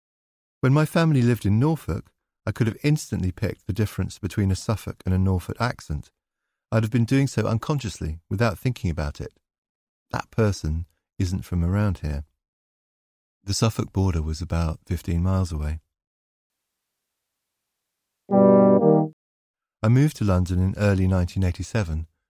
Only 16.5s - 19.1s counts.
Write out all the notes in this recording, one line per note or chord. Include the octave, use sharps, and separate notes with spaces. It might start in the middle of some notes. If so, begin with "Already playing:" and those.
G2 B2 G3
D#3 G3 A#3 G4